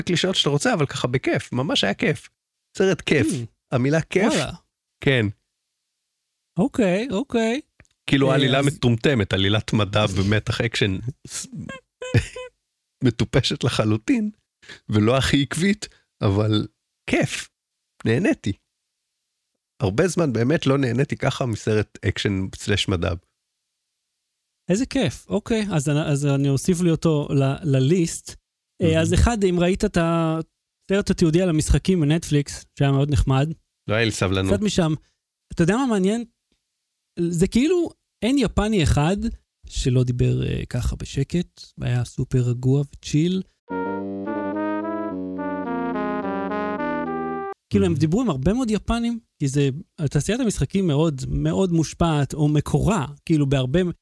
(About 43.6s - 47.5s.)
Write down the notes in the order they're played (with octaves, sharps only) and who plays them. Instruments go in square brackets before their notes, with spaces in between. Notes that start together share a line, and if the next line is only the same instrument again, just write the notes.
[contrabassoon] F#2 [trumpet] A#4
[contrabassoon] G2
[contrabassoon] A2 [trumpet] D4
[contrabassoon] G#2
G2
[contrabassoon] G#2 [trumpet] D#4
[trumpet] E4
[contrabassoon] F#2
[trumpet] D4
[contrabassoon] F2 [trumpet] A#3
[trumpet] G#3
[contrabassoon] F#2 [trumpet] G3
[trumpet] G#3
[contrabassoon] E2 [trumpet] D4
[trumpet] G4